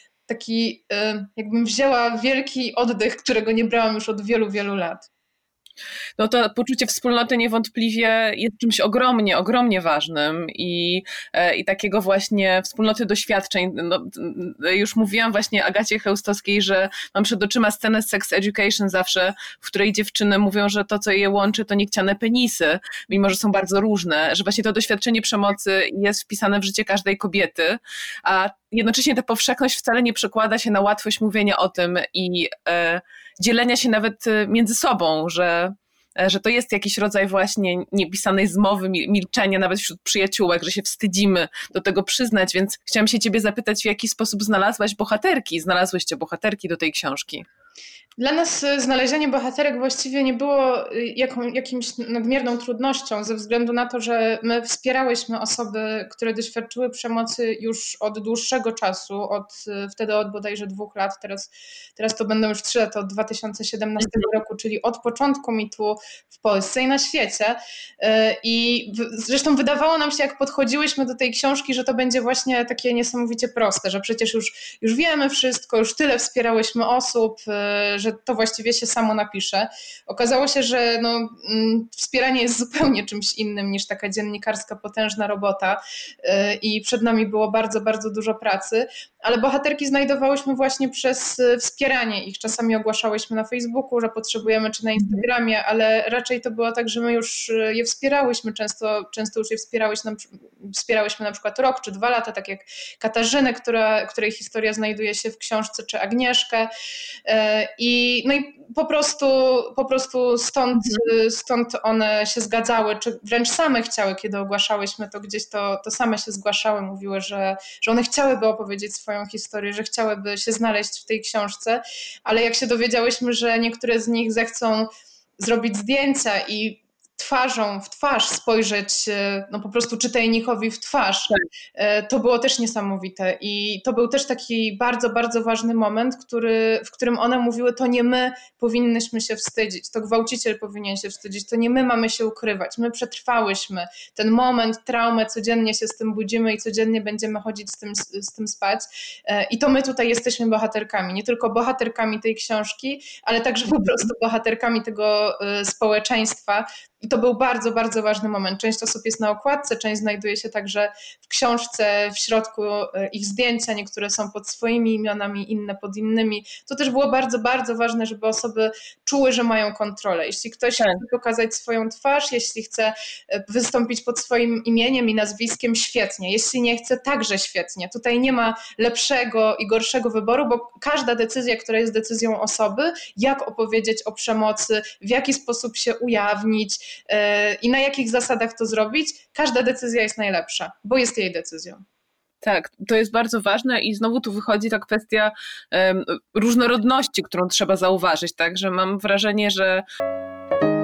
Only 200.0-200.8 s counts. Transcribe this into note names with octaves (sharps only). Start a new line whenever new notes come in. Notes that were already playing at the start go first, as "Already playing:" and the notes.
Already playing: F#2 C#5 E5
C#5
D#3 G#3 D#4 D#5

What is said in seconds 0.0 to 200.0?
taki, y, jakbym wzięła wielki oddech, którego nie brałam już od wielu, wielu lat no to poczucie wspólnoty niewątpliwie jest czymś ogromnie, ogromnie ważnym i, e, i takiego właśnie wspólnoty doświadczeń. No, już mówiłam właśnie Agacie Chełstowskiej, że mam przed oczyma scenę Sex Education zawsze, w której dziewczyny mówią, że to, co je łączy, to niechciane penisy, mimo że są bardzo różne, że właśnie to doświadczenie przemocy jest wpisane w życie każdej kobiety, a jednocześnie ta powszechność wcale nie przekłada się na łatwość mówienia o tym i e, dzielenia się nawet e, między sobą, że że to jest jakiś rodzaj właśnie niepisanej zmowy, milczenia nawet wśród przyjaciółek, że się wstydzimy do tego przyznać, więc chciałam się ciebie zapytać, w jaki sposób znalazłaś bohaterki, znalazłyście bohaterki do tej książki? Dla nas y, znalezienie bohaterek właściwie nie było y, jaką, jakimś nadmierną trudnością, ze względu na to, że my wspierałyśmy osoby, które doświadczyły przemocy już od dłuższego czasu, od y, wtedy od bodajże dwóch lat, teraz, teraz to będą już trzy lata, od 2017 mhm. roku, czyli od początku mitu w Polsce i na świecie. I zresztą wydawało nam się, jak podchodziłyśmy do tej książki, że to będzie właśnie takie niesamowicie proste, że przecież już, już wiemy wszystko, już tyle wspierałyśmy osób, że to właściwie się samo napisze. Okazało się, że no, mm, wspieranie jest zupełnie czymś innym niż taka dziennikarska potężna robota y, i przed nami było bardzo, bardzo dużo pracy, ale bohaterki znajdowałyśmy właśnie przez y, wspieranie ich. Czasami ogłaszałyśmy na Facebooku, że potrzebujemy, czy na Instagramie, ale raczej to było tak, że my już y, je wspierałyśmy, często, często już je wspierałyśmy, wspierałyśmy na przykład rok czy dwa lata, tak jak Katarzynę, która, której historia znajduje się w książce, czy Agnieszkę i no i po prostu, po prostu stąd, stąd one się zgadzały, czy wręcz same chciały, kiedy ogłaszałyśmy to gdzieś, to, to same się zgłaszały, mówiły, że, że one chciałyby opowiedzieć swoją historię, że chciałyby się znaleźć w tej książce, ale jak się dowiedziałyśmy, że niektóre z nich zechcą zrobić zdjęcia i twarzą w twarz spojrzeć, e, no po prostu czytelnikowi w twarz, tak. E, to było też niesamowite. I to był też taki bardzo, bardzo ważny moment, który, w którym one mówiły, to nie my powinnyśmy się wstydzić, to gwałciciel powinien się wstydzić, to nie my mamy się ukrywać, my przetrwałyśmy ten moment, traumę, codziennie się z tym budzimy i codziennie będziemy chodzić z tym, z tym spać. E, I to my tutaj jesteśmy bohaterkami, nie tylko bohaterkami tej książki, ale także po prostu bohaterkami tego społeczeństwa, i to był bardzo, bardzo ważny moment. Część osób jest na okładce, część znajduje się także w książce, w środku e, ich zdjęcia, niektóre są pod swoimi imionami, inne pod innymi. To też było bardzo, bardzo ważne, żeby osoby czuły, że mają kontrolę. Jeśli ktoś tak. chce pokazać swoją twarz, jeśli chce e, wystąpić pod swoim imieniem i nazwiskiem, świetnie. Jeśli nie chce, także świetnie. Tutaj nie ma lepszego i gorszego wyboru, bo każda decyzja, która jest decyzją osoby, jak opowiedzieć o przemocy, w jaki sposób się ujawnić, i na jakich zasadach to zrobić, każda decyzja jest najlepsza, bo jest jej decyzją. Tak, to jest bardzo ważne i znowu tu wychodzi ta kwestia um, różnorodności, którą trzeba zauważyć, tak, że mam wrażenie, że